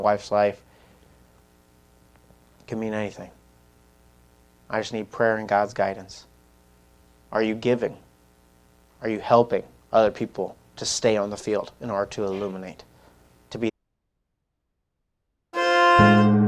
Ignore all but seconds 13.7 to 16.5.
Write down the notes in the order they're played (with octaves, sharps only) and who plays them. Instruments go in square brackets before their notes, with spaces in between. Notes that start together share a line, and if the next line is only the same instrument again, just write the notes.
[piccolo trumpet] F4 [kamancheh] C5
[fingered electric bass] A2 G#3